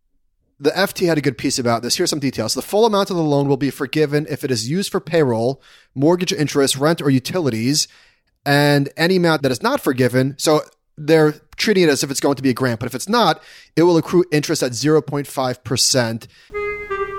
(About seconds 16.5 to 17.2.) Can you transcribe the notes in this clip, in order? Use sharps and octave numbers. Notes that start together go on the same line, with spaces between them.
G#4
G4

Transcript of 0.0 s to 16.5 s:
the FT had a good piece about this. Here's some details. The full amount of the loan will be forgiven if it is used for payroll, mortgage interest, rent, or utilities, and any amount that is not forgiven. So they're treating it as if it's going to be a grant, but if it's not, it will accrue interest at 0.5%.